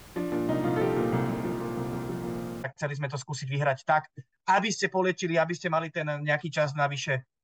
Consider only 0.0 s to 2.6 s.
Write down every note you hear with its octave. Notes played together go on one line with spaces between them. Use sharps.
F3 D4
A#2 D4
C2 D#4
C2 F4
A4
F3 G4
A#2
C2
C2
F3
A#2
C2
C2
F3
A#2